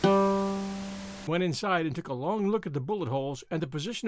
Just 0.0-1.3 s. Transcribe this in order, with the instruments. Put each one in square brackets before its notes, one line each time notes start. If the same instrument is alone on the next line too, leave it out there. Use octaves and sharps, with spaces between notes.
[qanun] G3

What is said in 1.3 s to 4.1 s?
went inside and took a long look at the bullet holes and the position